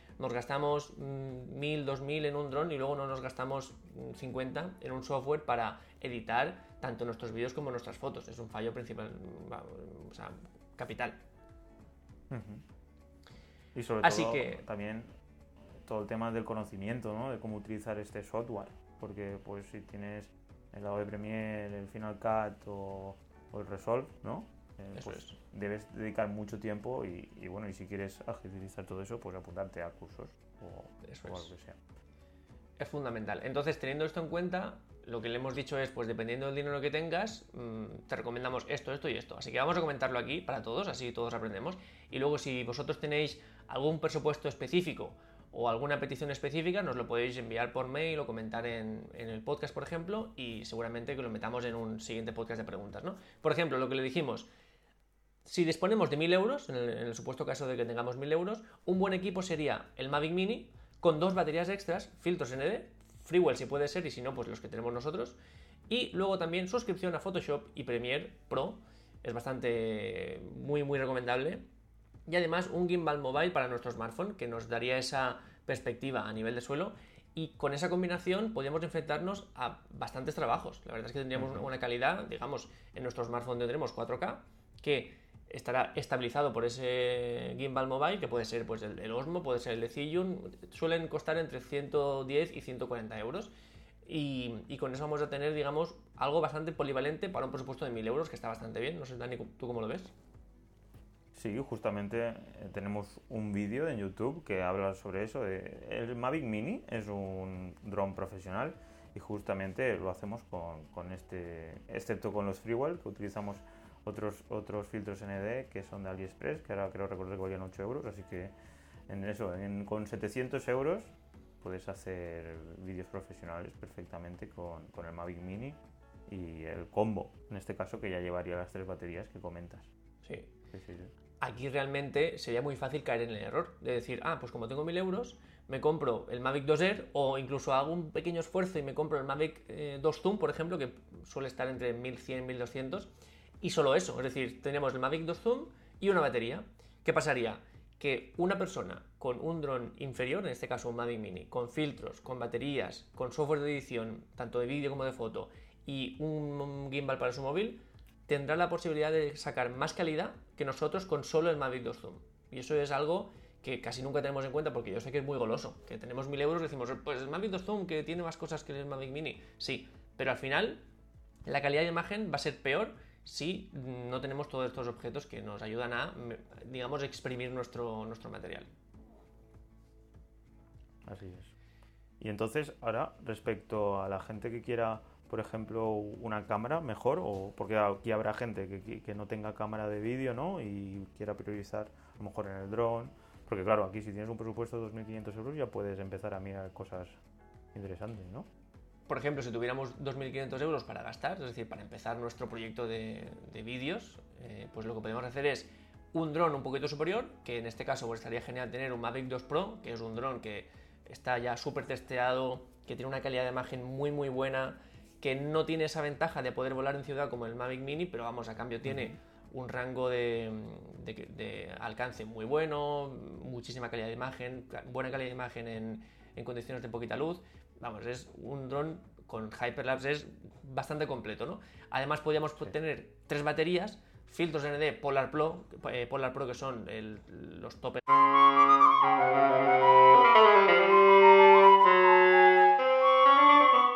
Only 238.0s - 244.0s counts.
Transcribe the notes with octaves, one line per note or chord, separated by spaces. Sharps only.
C#3 C6
C#6
D6
D#6
D6
C6
C#6
C#3 G5
C3 F#5
C#3 F5
C3 E5
C#3
C3 F#5
B5
B3
A#3
A3
G#3
G3
F3
G3
C6
B5
A#5
A5
C6
B5
B5
F#3 C6
A#5
A5
G#5
G#5
C4
C#6
C#4
D4
D4
C4
B3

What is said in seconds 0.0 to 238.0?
Nos gastamos 1000, mm, 2000 en un dron y luego no nos gastamos 50 mm, en un software para editar tanto nuestros vídeos como nuestras fotos. Es un fallo principal, o sea, capital. Y sobre todo también todo el tema del conocimiento, ¿no? De cómo utilizar este software. Porque pues si tienes el lado de Premiere, el Final Cut o, el Resolve, ¿no? Eh, pues debes dedicar mucho tiempo y, bueno, y si quieres agilizar todo eso, pues apuntarte a cursos o, eso algo que sea. Es fundamental. Entonces, teniendo esto en cuenta, lo que le hemos dicho es, pues dependiendo del dinero que tengas, mm, te recomendamos esto, esto y esto. Así que vamos a comentarlo aquí para todos, así todos aprendemos. Y luego si vosotros tenéis algún presupuesto específico o alguna petición específica, nos lo podéis enviar por mail o comentar en, el podcast, por ejemplo, y seguramente que lo metamos en un siguiente podcast de preguntas, ¿no? Por ejemplo, lo que le dijimos, si disponemos de 1000 euros, en el, supuesto caso de que tengamos 1000 euros, un buen equipo sería el Mavic Mini con dos baterías extras, filtros ND, Freewell si puede ser y si no, pues los que tenemos nosotros. Y luego también suscripción a Photoshop y Premiere Pro, es bastante muy muy recomendable. Y además un gimbal mobile para nuestro smartphone que nos daría esa perspectiva a nivel de suelo y con esa combinación podríamos enfrentarnos a bastantes trabajos. La verdad es que tendríamos una calidad, digamos, en nuestro smartphone tendremos 4K, que estará estabilizado por ese gimbal mobile, que puede ser pues, el, Osmo, puede ser el de Zhiyun, suelen costar entre 110 y 140 euros. Y, con eso vamos a tener, digamos, algo bastante polivalente para un presupuesto de 1000 euros, que está bastante bien. No sé, Dani, ¿tú cómo lo ves? Sí, justamente eh, tenemos un vídeo en YouTube que habla sobre eso. el Mavic Mini es un dron profesional y justamente lo hacemos con, con este, excepto con los Freewell que utilizamos otros, otros filtros ND que son de AliExpress, que ahora creo recordar que valían 8 euros, así que en eso, con 700 euros puedes hacer vídeos profesionales perfectamente con, con el Mavic Mini y el combo, en este caso que ya llevaría las tres baterías que comentas. Sí. Sí, sí, sí. Aquí realmente sería muy fácil caer en el error de decir, ah, pues como tengo 1000 euros, me compro el Mavic 2 Air o incluso hago un pequeño esfuerzo y me compro el Mavic eh, 2 Zoom, por ejemplo, que suele estar entre 1100 y 1200, y solo eso, es decir, tenemos el Mavic 2 Zoom y una batería. ¿Qué pasaría? Que una persona con un dron inferior, en este caso un Mavic Mini, con filtros, con baterías, con software de edición, tanto de vídeo como de foto, y un gimbal para su móvil, tendrá la posibilidad de sacar más calidad que nosotros con solo el Mavic 2 Zoom. Y eso es algo que casi nunca tenemos en cuenta porque yo sé que es muy goloso, que tenemos 1000 euros y decimos, pues el Mavic 2 Zoom que tiene más cosas que el Mavic Mini. Sí, pero al final la calidad de imagen va a ser peor si no tenemos todos estos objetos que nos ayudan a, digamos, exprimir nuestro, nuestro material. Así es. Y entonces, ahora, respecto a la gente que quiera por ejemplo, una cámara mejor, o porque aquí habrá gente que, no tenga cámara de vídeo, ¿no? Y quiera priorizar a lo mejor en el dron, porque claro, aquí si tienes un presupuesto de 2.500 euros ya puedes empezar a mirar cosas interesantes, ¿no? Por ejemplo, si tuviéramos 2.500 euros para gastar, es decir, para empezar nuestro proyecto de, de vídeos, eh, pues lo que podemos hacer es un dron un poquito superior, que en este caso pues, estaría genial tener un Mavic 2 Pro, que es un dron que está ya súper testeado, que tiene una calidad de imagen muy muy buena, que no tiene esa ventaja de poder volar en ciudad como el Mavic Mini, pero vamos, a cambio tiene un rango de, de, de, alcance muy bueno, muchísima calidad de imagen, buena calidad de imagen en, en condiciones de poquita luz. Vamos, es un dron con Hyperlapse, es bastante completo, ¿no? Además, podríamos sí. tener tres baterías, filtros ND Polar Pro, eh, Polar Pro que son el, los tope